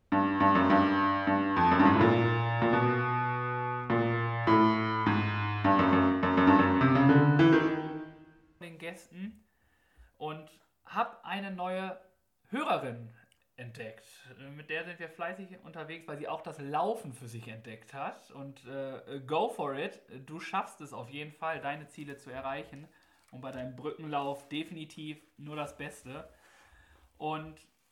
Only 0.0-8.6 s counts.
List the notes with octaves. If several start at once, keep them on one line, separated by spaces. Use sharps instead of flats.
G2
G2
F#2
G2
G2
F2
F#2
G2
G#2
A2
A#2
A#2
B2
A#2
A2
G#2
G2
F#2
F#2
F#2
F#2
G2
F#2
C3
C#3
D3
E3
D#3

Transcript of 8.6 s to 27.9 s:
den Gästen und habe eine neue Hörerin entdeckt. Mit der sind wir fleißig unterwegs, weil sie auch das Laufen für sich entdeckt hat. Und äh, go for it. Du schaffst es auf jeden Fall, deine Ziele zu erreichen. Und bei deinem Brückenlauf definitiv nur das Beste. Und